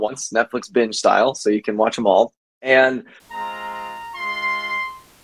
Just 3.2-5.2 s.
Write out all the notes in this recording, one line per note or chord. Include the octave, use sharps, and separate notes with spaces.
G#3 C4 F4 A#5
A#5
G#3 F4 C6